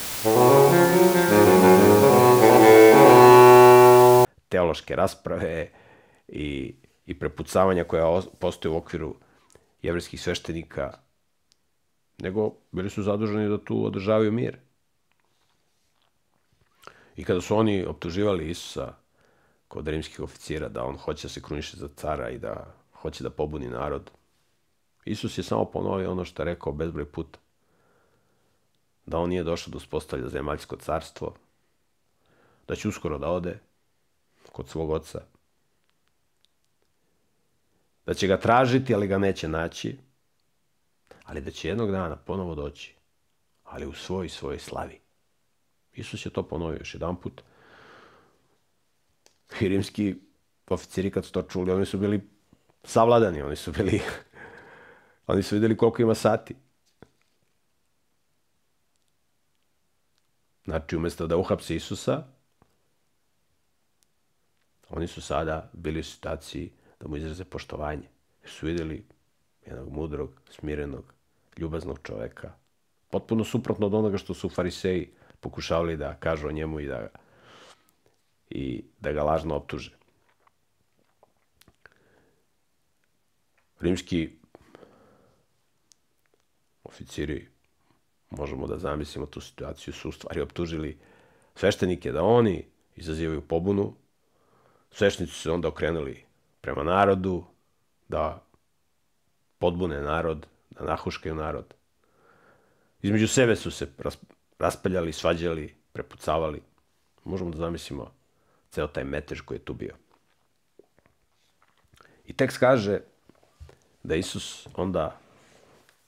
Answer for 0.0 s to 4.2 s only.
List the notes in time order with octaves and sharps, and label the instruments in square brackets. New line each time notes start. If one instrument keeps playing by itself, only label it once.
[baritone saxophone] A2
B2
C#3
F3
F#3
F3
G#2
F#2
F#2
G#2
C#3
B2
A2
B2
A2
C#3
B2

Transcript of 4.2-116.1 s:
teološke rasprave i, i prepucavanja koja postoje u okviru jevrijskih sveštenika, nego bili su zaduženi da tu održavaju mir. I kada su oni optuživali Isusa kod rimskih oficira da on hoće da se kruniše za cara i da hoće da pobuni narod, Isus je samo ponovio ono što je rekao bezbroj puta. Da on nije došao da uspostavlja zemaljsko carstvo, da će uskoro da ode kod svog oca, da će ga tražiti, ali ga neće naći, ali da će jednog dana ponovo doći, ali u svoj svojoj slavi. Isus je to ponovio još jedan put. I rimski oficiri kad su to čuli, oni su bili savladani, oni su bili, oni su videli koliko ima sati. Znači, umjesto da uhapse Isusa, oni su sada bili u situaciji da mu izraze poštovanje. Jer su videli jednog mudrog, smirenog, ljubaznog čoveka. Potpuno suprotno od onoga što su fariseji pokušavali da kažu o njemu i da, i da ga lažno optuže. Rimski oficiri, možemo da zamislimo tu situaciju, su u stvari optužili sveštenike da oni izazivaju pobunu. Sveštenici su onda okrenuli prema narodu, da podbune narod, da nahuškaju narod. Između sebe su se raspaljali, svađali, prepucavali. Možemo da zamislimo ceo taj metež koji je tu bio. I tekst kaže da Isus onda